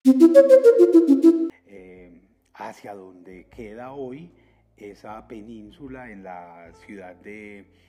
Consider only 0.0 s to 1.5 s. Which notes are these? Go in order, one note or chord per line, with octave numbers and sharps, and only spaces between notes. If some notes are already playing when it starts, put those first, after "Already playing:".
C4
E4
C#5
C5
A#4
F4
E4
C#4
E4